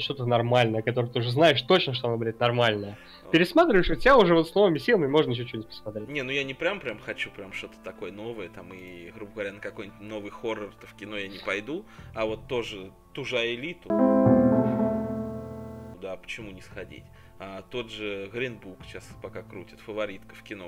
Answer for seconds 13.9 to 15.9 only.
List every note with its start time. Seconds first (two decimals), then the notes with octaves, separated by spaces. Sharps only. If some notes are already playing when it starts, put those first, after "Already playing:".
Already playing: G#3 E4
13.99 C4
14.26 B2
14.52 A3
14.79 A3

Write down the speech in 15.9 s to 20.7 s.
да, почему не сходить? А, тот же Book сейчас пока крутит, фаворитка в кино.